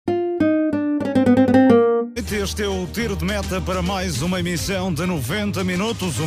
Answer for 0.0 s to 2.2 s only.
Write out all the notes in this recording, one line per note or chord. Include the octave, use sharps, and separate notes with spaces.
F4
D#4
D4
D4
C#4
C4
B3
C4
B3
C4
A#3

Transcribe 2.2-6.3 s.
Noite, este é o tiro de meta para mais uma emissão de 90 minutos, o